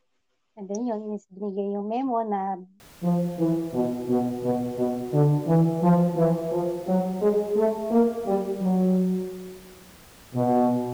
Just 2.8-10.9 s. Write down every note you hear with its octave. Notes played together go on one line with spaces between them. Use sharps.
F3
E3
B2
B2
B2
B2
D3
E3
F3
E3
F3
F#3
G#3
A3
A#3
G3
F#3
B2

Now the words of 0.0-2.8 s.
And then yun, binigay yung memo na